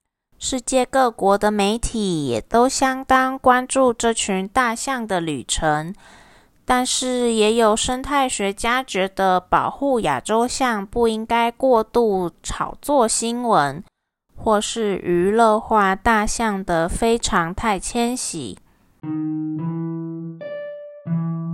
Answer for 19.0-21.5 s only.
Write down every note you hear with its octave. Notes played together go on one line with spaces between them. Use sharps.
D#3
E3
D5
E3